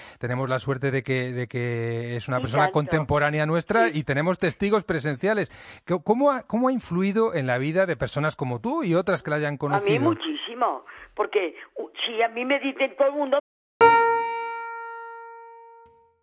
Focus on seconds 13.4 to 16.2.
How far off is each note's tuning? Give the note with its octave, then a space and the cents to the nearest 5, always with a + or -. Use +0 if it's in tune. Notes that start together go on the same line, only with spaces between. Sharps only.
A#4 -20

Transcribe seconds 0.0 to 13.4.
Tenemos la suerte de que, de que es una persona contemporánea nuestra y tenemos testigos presenciales. ¿Cómo ha, ¿Cómo ha influido en la vida de personas como tú y otras que la hayan conocido? A mí muchísimo, porque si a mí me dicen, todo el mundo